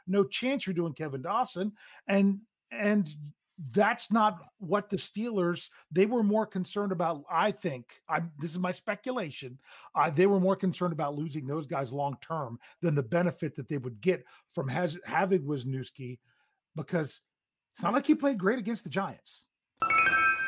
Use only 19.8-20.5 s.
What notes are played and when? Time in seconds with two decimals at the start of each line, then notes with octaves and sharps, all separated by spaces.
19.82 E6
19.90 C#7
19.98 D#7
20.06 G6